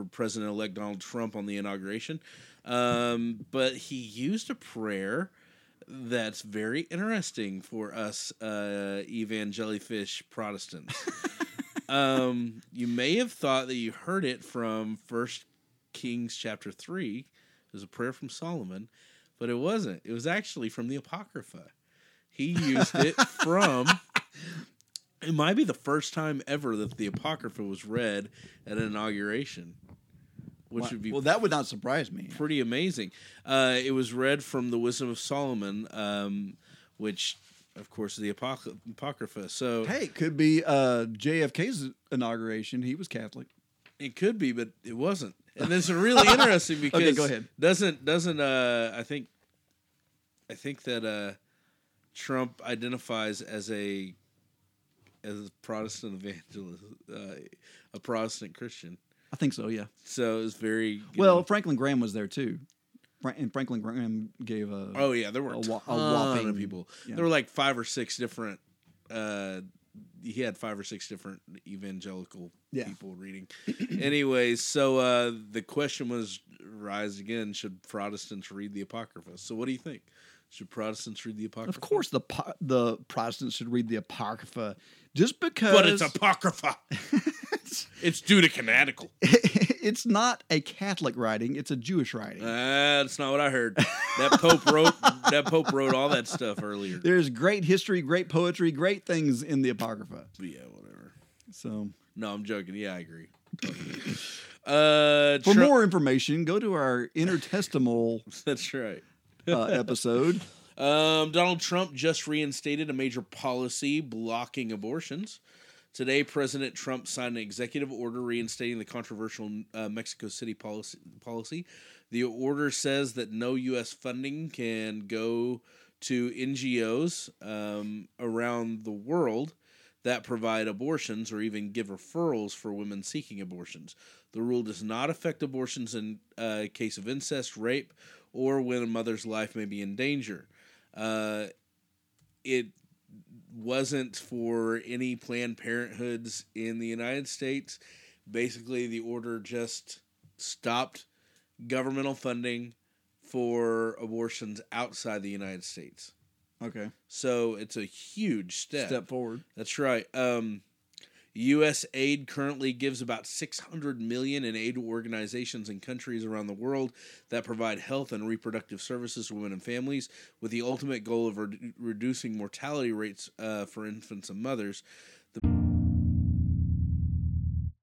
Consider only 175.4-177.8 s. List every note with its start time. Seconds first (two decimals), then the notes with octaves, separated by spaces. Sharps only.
175.44 D#1 F2 A#3 D4